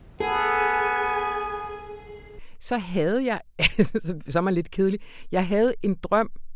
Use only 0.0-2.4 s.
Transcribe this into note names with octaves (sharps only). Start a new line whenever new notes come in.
B3 G#4 A4 G#5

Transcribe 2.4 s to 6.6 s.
Så havde jeg, så er man lidt kedelig, jeg havde en drøm,